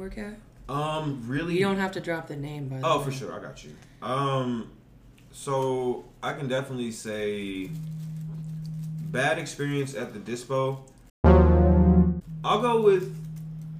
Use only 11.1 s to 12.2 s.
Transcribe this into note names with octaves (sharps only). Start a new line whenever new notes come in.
D#2 F3 F#3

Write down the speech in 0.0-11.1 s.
work at? Um, really. You don't have to drop the name, by the Oh, way. for sure, I got you. Um, so I can definitely say bad experience at the dispo.